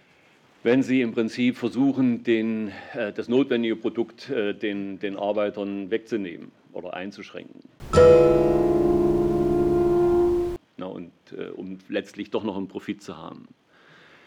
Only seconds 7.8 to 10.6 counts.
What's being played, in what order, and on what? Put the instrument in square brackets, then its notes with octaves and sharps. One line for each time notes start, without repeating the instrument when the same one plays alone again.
[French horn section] D2 F4 [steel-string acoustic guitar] D3 G#3 E4 [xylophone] B4 E6